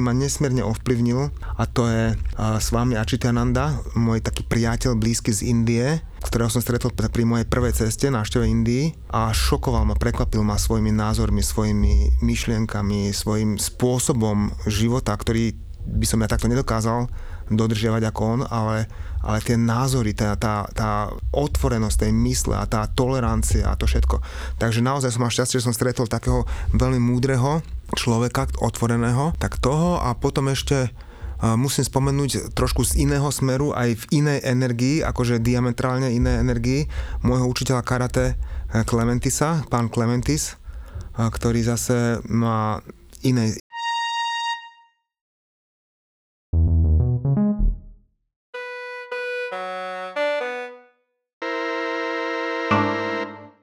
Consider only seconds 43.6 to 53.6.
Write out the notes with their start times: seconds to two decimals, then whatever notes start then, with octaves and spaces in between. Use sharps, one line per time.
43.72 A#5
46.53 E2
46.67 E2
46.84 D#2
47.00 B2
47.25 C#3
47.37 G#3
47.59 D#1
48.54 B4
49.12 B4
49.52 F#3
50.16 D4
50.41 B3
51.42 E4 A#4 C5
52.71 G#2 A3 D4